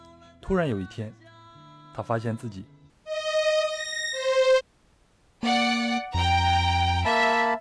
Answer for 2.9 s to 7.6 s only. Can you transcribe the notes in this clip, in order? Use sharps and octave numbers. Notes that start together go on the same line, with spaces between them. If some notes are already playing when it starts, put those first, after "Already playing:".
D#5
A#6
C5
A#3 D5 F#5
F2 G5 A#5
A#3 E5 A5 B5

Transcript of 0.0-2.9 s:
突然有一天，他发现自己